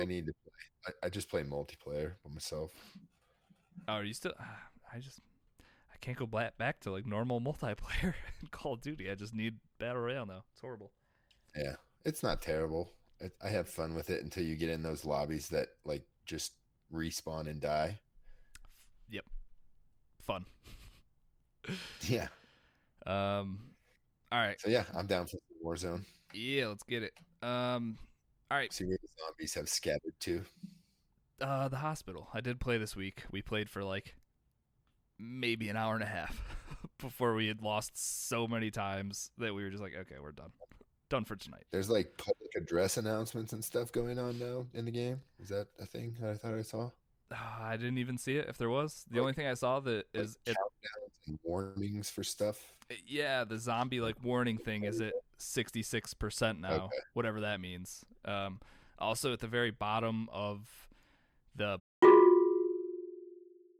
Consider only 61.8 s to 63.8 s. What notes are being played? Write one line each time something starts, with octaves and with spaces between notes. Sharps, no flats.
F4 F#4 G#4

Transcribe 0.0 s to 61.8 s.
need to play. I, I just play multiplayer by myself. Oh, are you still? I just I can't go back back to like normal multiplayer in Call of Duty. I just need battle royale now. It's horrible. Yeah, it's not terrible. I, I have fun with it until you get in those lobbies that like just respawn and die. Yep. Fun. Yeah. Um. All right. So yeah, I'm down for Warzone. Yeah. Let's get it. Um. All right. See where the zombies have scattered to. Uh, the hospital. I did play this week. We played for like maybe an hour and a half before we had lost so many times that we were just like, okay, we're done. Done for tonight. There's like public address announcements and stuff going on now in the game. Is that a thing that I thought I saw? Uh, I didn't even see it. If there was, the only thing I saw that is like it, countdowns and warnings for stuff. yeah, the zombie like warning thing is at sixty six percent now, Okay. whatever that means. Um, also at the very bottom of the